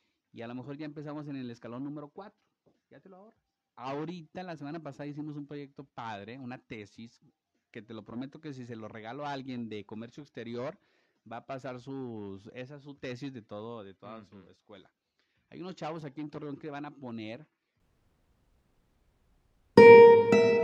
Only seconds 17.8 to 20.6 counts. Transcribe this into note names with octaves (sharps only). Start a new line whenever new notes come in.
A#4
E5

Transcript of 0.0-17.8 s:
y a lo mejor ya empezamos en el escalón número 4. Ya te lo ahorras. Ahorita, la semana pasada hicimos un proyecto padre, una tesis, que te lo prometo que si se lo regalo a alguien de comercio exterior, va a pasar sus, esa es su tesis de todo, de toda su escuela. Hay unos chavos aquí en Torreón que van a poner